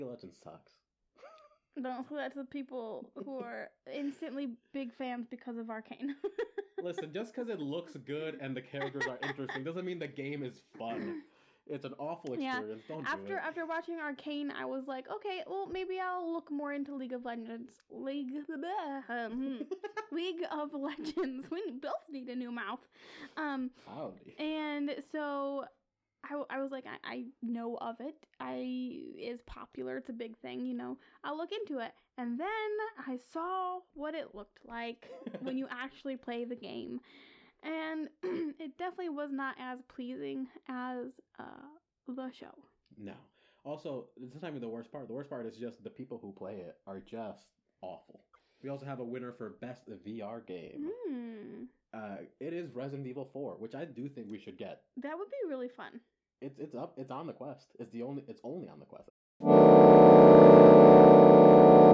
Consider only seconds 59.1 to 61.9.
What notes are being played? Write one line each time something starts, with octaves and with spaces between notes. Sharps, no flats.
D#3 F#3 A3 B3 D4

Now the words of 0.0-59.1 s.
of Legends sucks. Don't say that to the people who are instantly big fans because of Arcane. Listen, just because it looks good and the characters are interesting doesn't mean the game is fun. It's an awful Yeah. experience. Don't do after it. after watching Arcane, I was like, okay, well maybe I'll look more into League of Legends. League, um, League of Legends. We both need a new mouth. Um, Howdy. and so I, I was like, I, I know of it. I is popular. It's a big thing, you know. I'll look into it. And then I saw what it looked like when you actually play the game. And it definitely was not as pleasing as uh, the show. No. Also, this is not even the worst part. The worst part is just the people who play it are just awful. We also have a winner for best VR game. Hmm. Uh, it is Resident Evil 4, which I do think we should get. That would be really fun. It's it's up. It's on the Quest. It's the only. It's only on the Quest